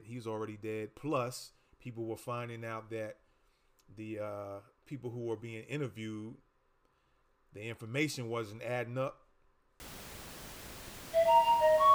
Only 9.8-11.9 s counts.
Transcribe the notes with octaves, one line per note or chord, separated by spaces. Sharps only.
E5
A#5
A#5
D#5
C#6